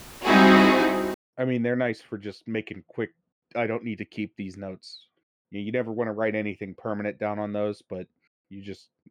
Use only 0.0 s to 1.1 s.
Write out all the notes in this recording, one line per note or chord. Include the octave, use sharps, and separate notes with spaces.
G3 C4 D#4 E4 F#4 G#4